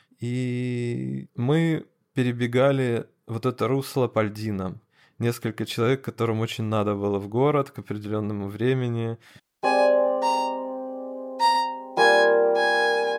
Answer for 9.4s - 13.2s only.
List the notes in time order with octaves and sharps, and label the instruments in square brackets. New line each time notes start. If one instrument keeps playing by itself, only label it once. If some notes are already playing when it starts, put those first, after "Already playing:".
[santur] G#3 C4 G4 D5 [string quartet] G#5
[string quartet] A#5
A#5
[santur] G3 A#3 F4 A#4 [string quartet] G#5
[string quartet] G#5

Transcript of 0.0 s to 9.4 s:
и мы перебегали вот это русло по льдинам. Несколько человек, которым очень надо было в город к определенному времени,